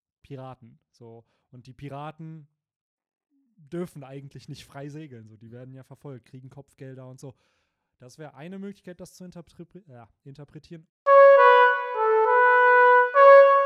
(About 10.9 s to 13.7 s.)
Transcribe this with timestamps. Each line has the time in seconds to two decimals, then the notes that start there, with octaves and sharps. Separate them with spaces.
11.07 C#5
11.38 B4
11.96 A4
12.26 B4
13.15 C#5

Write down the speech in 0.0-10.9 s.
Piraten. So. Und die Piraten dürfen eigentlich nicht frei segeln. So. Die werden ja verfolgt, kriegen Kopfgelder und so. Das wäre eine Möglichkeit, das zu interpre ja, interpretieren.